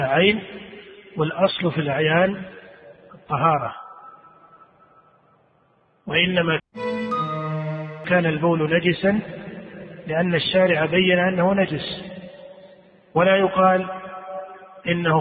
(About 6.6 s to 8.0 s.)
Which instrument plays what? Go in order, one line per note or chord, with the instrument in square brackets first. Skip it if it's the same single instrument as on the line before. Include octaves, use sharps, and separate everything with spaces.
[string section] A#1 A3 B4
[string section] D#3 [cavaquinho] D#6